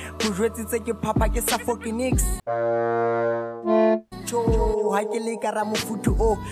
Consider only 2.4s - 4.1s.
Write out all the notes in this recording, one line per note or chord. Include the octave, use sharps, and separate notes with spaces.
A#2
A3 F4